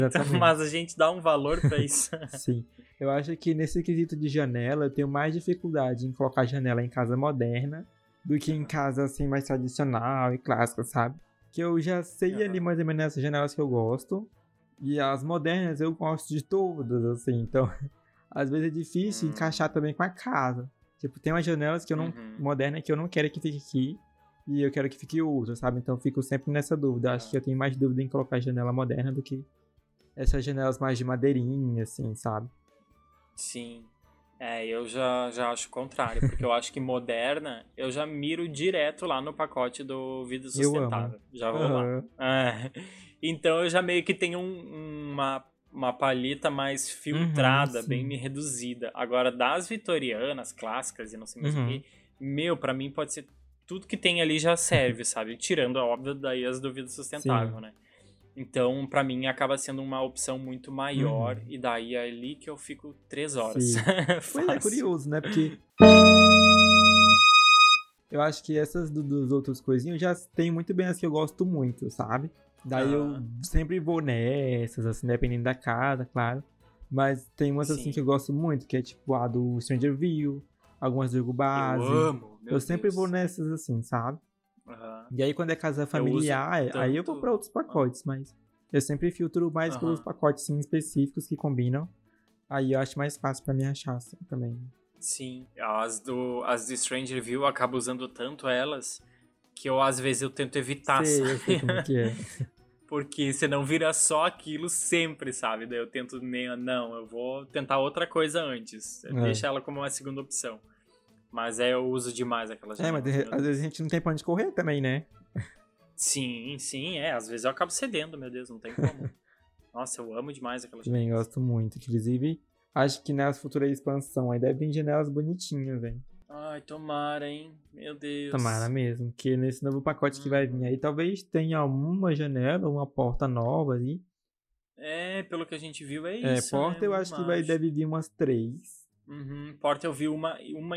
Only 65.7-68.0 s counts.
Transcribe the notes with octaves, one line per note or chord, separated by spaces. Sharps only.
F#2 A3 D#5 D#6